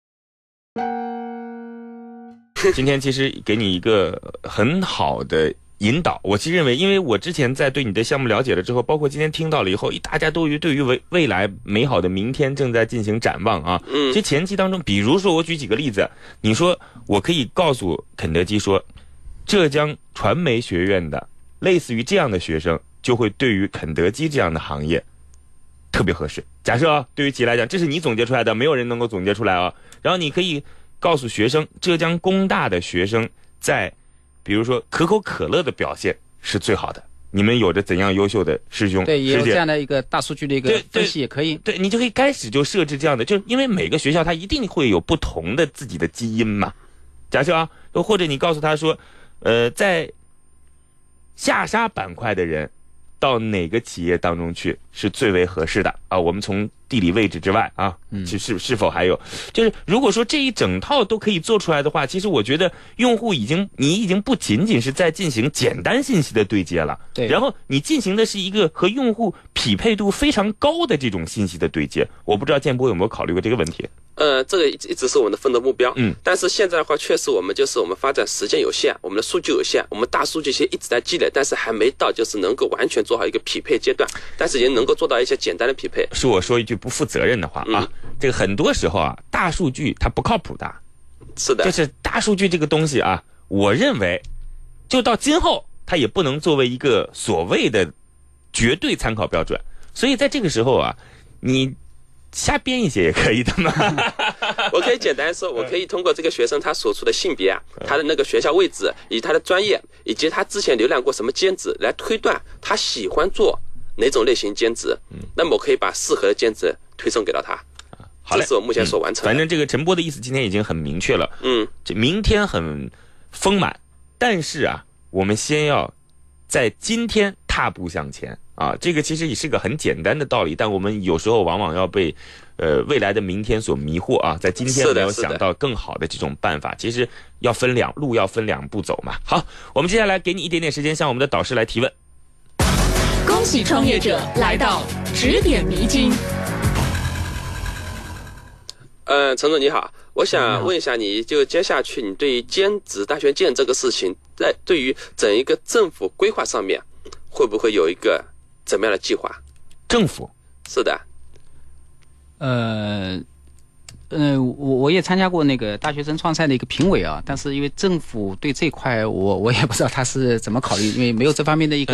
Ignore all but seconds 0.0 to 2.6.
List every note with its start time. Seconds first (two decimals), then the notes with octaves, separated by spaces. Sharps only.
0.76 A#3 F#5 G5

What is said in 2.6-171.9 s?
今天其实给你一个很好的引导。我其实认为，因为我之前在对你的项目了解了之后，包括今天听到了以后，大家都于对于未未来美好的明天正在进行展望啊。嗯其实前期当中，比如说我举几个例子，你说我可以告诉肯德基说，浙江传媒学院的类似于这样的学生，就会对于肯德基这样的行业特别合适。假设啊，对于企业来讲，这是你总结出来的，没有人能够总结出来啊。然后你可以告诉学生，浙江工大的学生在，比如说可口可乐的表现是最好的。你们有着怎样优秀的师兄对，也有师姐这样的一个大数据的一个分析，也可以。对你就可以开始就设置这样的，就是因为每个学校它一定会有不同的自己的基因嘛。假设啊，或者你告诉他说，呃，在下沙板块的人到哪个企业当中去是最为合适的啊？我们从地理位置之外啊，嗯是是是否还有，就是如果说这一整套都可以做出来的话，其实我觉得用户已经你已经不仅仅是在进行简单信息的对接了，对然后你进行的是一个和用户匹配度非常高的这种信息的对接。我不知道建波有没有考虑过这个问题？呃，这个一直一直是我们的奋斗目标。嗯，但是现在的话，确实我们就是我们发展时间有限，我们的数据有限，我们大数据其实一直在积累，但是还没到就是能够完全做好一个匹配阶段，但是也能够做到一些简单的匹配。是我说一句不负责任的话啊，这个很多时候啊，大数据它不靠谱的。是的，就是大数据这个东西啊，我认为，就到今后它也不能作为一个所谓的绝对参考标准。所以在这个时候啊，你瞎编一些也可以的嘛。我可以简单说，我可以通过这个学生他所处的性别啊，他的那个学校位置，以及他的专业，以及他之前浏览过什么兼职，来推断他喜欢做哪种类型兼职。嗯那么我可以把适合的兼职推送给到他。好嘞这是我目前所完成的。反正这个陈波的意思今天已经很明确了，嗯，这明天很丰满，但是啊，我们先要在今天踏步向前啊。这个其实也是个很简单的道理，但我们有时候往往要被呃未来的明天所迷惑啊，在今天没有想到更好的这种办法。其实要分两路，要分两步走嘛。好，我们接下来给你一点点时间，向我们的导师来提问。恭喜创业者来到指点迷津。呃，陈总你好，我想问一下你，就接下去你对于兼职大学建这个事情，在对于整一个政府规划上面，会不会有一个怎么样的计划？政府是的，呃，呃，我我也参加过那个大学生创赛的一个评委啊，但是因为政府对这块我我也不知道他是怎么考虑，因为没有这方面的一个。